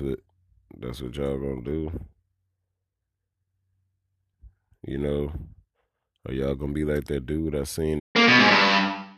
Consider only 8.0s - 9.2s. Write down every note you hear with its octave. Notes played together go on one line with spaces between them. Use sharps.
A#3
B2
G#2
G2